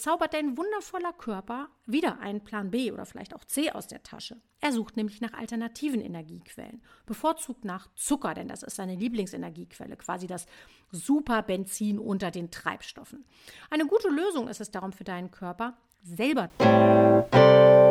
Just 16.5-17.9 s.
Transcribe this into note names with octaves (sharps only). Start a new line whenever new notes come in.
A2 G3 C4
C3 G3 C4 A4 D5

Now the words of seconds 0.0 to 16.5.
zaubert dein wundervoller Körper wieder einen Plan B oder vielleicht auch C aus der Tasche. Er sucht nämlich nach alternativen Energiequellen, bevorzugt nach Zucker, denn das ist seine Lieblingsenergiequelle, quasi das Superbenzin unter den Treibstoffen. Eine gute Lösung ist es darum für deinen Körper, selber